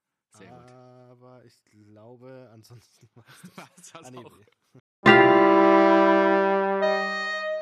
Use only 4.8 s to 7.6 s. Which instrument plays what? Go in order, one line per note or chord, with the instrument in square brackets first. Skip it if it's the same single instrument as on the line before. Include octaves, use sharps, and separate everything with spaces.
[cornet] G3 [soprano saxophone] E4 [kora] F4 G4 F5
[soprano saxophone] D#5